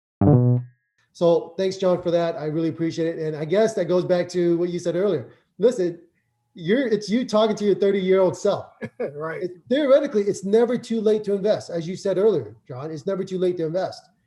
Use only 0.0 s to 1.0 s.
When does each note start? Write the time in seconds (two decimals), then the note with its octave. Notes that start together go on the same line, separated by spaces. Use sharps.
0.21 G2
0.27 D3
0.33 B2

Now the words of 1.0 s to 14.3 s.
So thanks, Jon, for that. I really appreciate it. And I guess that goes back to what you said earlier. Listen, you're it's you talking to your 30 year old self. right. It- theoretically, it's never too late to invest. As you said earlier, Jon, it's never too late to invest.